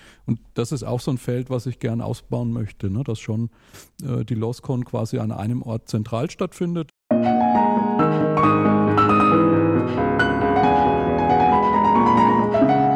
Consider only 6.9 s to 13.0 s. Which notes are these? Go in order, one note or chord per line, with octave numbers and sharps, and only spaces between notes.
A#2 D#5
F#5
A#2
G#5
G#3 A#5
G#3
D#3 E6
D#3
C#6
G#2 D#6
G#3
G#2
E6
G#2 D#6
D#6
E3
G#2
B2
C#2
C#2 F#6
C#2
F#5
E2 G#5
B2
E2
G#5
B2 F#5
G#5
G#3 B5
B5
G#3 A#5
A#5
A#2 C#6
B5
G#3 A#5
A#5
G#3
E5
C#3
F#5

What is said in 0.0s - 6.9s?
Und das ist auch so ein Feld, was ich gern ausbauen möchte, ne? dass schon äh, die LostCon quasi an einem Ort zentral stattfindet.